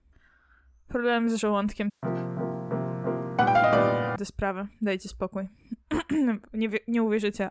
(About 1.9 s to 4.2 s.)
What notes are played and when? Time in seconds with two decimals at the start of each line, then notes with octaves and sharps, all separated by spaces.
2.03 C3 F3 A#3
2.37 C3 F3 A#3
2.71 C3 F3 A#3
3.04 C3 F3 A#3
3.38 A#2 G3 B3 F#5
3.47 G5
3.55 F5
3.64 D#5
3.73 A#2 G3 B3 D5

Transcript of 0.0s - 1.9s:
Problem z żołądkiem